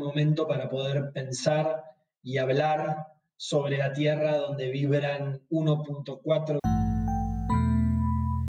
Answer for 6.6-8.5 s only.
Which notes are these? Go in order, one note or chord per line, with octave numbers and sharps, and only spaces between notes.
A1 G2 E3 A3 F#5
G5
E2 B2 A3 B5